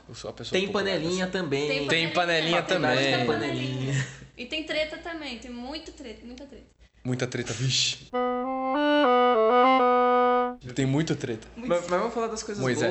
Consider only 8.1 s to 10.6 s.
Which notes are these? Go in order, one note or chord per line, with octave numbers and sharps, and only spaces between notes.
B3
C4
D4
B3
A3
B3
C4
B3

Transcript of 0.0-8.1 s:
Eu sou a pessoa Tem popular panelinha também. Tem panelinha também. Tem Panelinha. panelinha. E tem treta também, tem muito treta, muita treta. Muita treta, vixe.